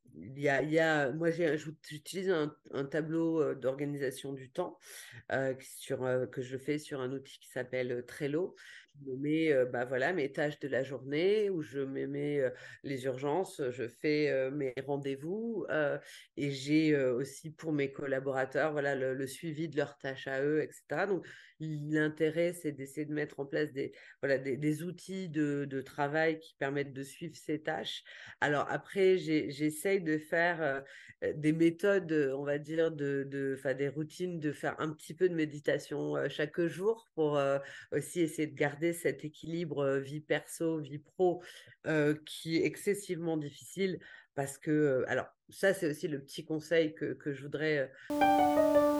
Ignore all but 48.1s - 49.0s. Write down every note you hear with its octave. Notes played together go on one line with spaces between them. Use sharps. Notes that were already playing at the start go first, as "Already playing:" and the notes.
Already playing: D4
G5
F#5
D#5
D5